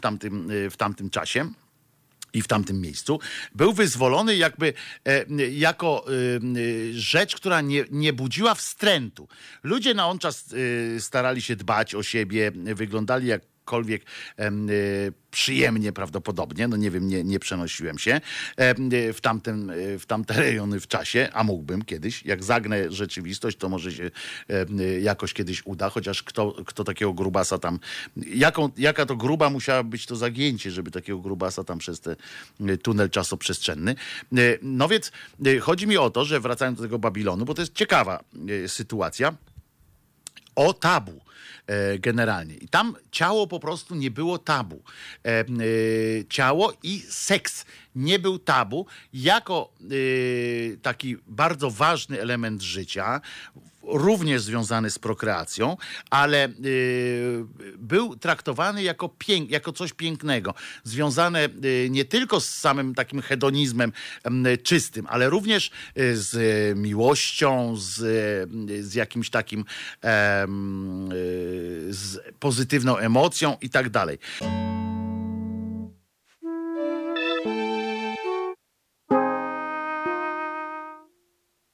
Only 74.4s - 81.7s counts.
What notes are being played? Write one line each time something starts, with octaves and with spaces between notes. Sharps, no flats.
F#2 A3 C#5
E4
D4 D5
B4 E5 E6 A6
A3 A4 G5 A5
F#4
C4 D#4 G#4
F4